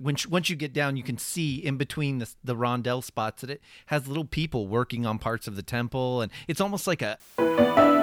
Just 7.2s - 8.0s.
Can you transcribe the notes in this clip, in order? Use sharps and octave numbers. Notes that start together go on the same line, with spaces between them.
E3 B4
B3 D5
D4 E5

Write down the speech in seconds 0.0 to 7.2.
When once you get down, you can see in between the the rondelle spots that it has little people working on parts of the temple, and it's almost like a.